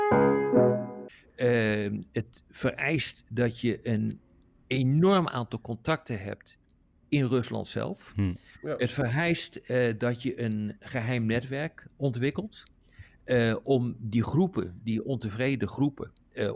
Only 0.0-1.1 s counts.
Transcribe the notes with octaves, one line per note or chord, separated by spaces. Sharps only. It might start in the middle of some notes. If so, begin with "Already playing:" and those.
Already playing: G#4
C#2
B2 G#3 B3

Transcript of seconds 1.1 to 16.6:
Eh, het vereist dat je een enorm aantal contacten hebt in Rusland zelf. Ja. Het vereist eh, dat je een geheim netwerk ontwikkelt. eh, om die groepen, die ontevreden groepen eh,